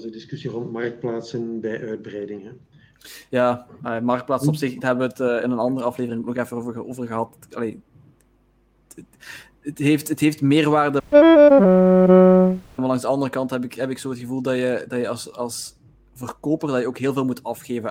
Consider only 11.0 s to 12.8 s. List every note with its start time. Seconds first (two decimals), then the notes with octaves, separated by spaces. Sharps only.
11.14 D4
11.22 E4
11.36 D4
11.50 C#4
11.59 G3
11.65 F#3
12.07 F#3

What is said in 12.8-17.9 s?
maar langs de andere kant heb ik, heb ik zo het gevoel dat je, dat je als, als verkoper dat je ook heel veel moet afgeven